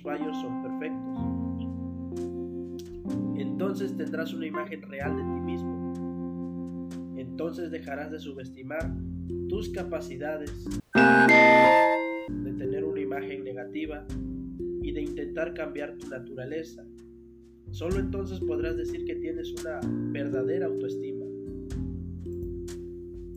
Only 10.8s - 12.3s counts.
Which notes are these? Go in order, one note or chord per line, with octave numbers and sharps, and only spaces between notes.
C3 A3 A#3 G#5 F#6 G6 E7
E4 D#5 A5 C7
C5 A#5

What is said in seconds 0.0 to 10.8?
fallos, son perfectos, entonces tendrás una imagen real de ti mismo. Entonces dejarás de subestimar tus capacidades